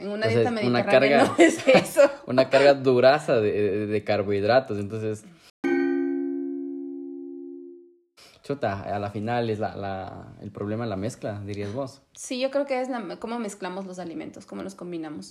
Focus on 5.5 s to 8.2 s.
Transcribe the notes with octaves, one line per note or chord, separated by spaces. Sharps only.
C#4 F4 C#7